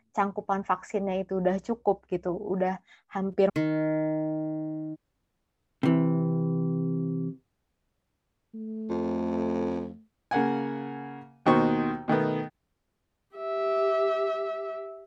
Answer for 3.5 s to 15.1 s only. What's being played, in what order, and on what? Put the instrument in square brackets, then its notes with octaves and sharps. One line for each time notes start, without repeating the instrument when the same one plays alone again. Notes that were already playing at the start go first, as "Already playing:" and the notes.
[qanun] D#3
[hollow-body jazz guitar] C3 E3
[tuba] A3
[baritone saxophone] F2
[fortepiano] C#3 A#3 F#5 G#5
D#2 B2 D#3 F#4 C5 C#6
B2 D#3 A3 B3
[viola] G4 E5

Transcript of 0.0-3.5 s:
cangkupan vaksinnya itu udah cukup gitu, udah hampir